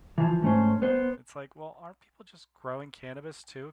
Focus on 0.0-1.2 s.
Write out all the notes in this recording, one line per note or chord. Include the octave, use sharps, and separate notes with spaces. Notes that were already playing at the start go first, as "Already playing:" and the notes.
E3 F3
G#2 A3 C#4 C5
B3 C5